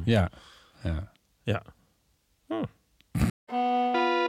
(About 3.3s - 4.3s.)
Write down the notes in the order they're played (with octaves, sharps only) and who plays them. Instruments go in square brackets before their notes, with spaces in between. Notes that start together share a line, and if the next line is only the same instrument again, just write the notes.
[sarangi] B3
[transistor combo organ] F4 B4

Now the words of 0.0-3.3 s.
Ja. Ja. Ja. Hm.